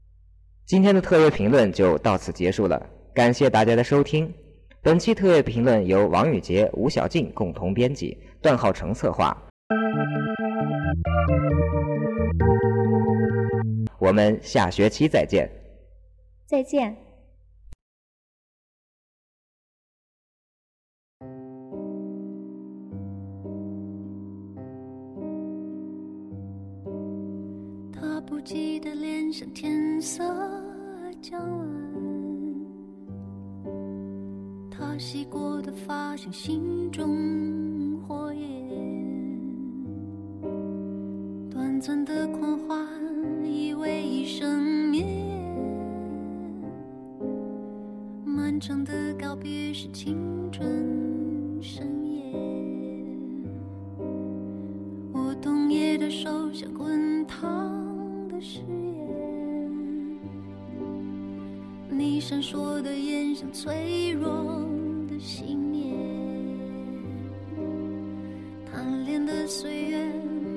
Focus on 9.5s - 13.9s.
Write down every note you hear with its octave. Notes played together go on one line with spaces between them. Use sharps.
A3 E5 G5
D3
A3
A3
D3
E2
E2 D5 F5
D3 C5 E5
E2 A#4 D5
D3
A3
E2
A2 G4 A#4
A2
A3
A2
A2
A2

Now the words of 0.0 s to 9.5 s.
今天的特约评论就到此结束了，感谢大家的收听。本期特约评论由王宇杰、吴小静共同编辑，段浩成策划。